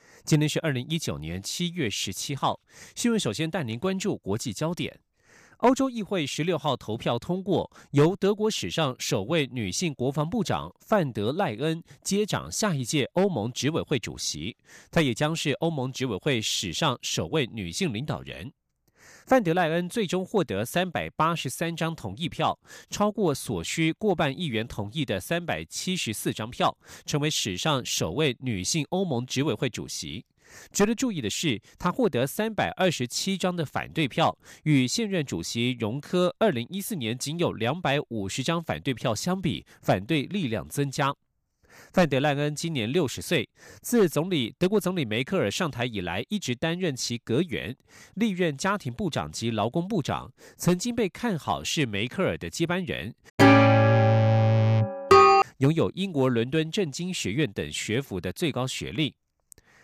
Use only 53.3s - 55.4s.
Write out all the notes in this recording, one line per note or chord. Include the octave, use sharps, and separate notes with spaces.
A2 G3 C#4 G4
G4 C#6 D#6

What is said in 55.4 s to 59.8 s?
拥有英国伦敦政经学院等学府的最高学历。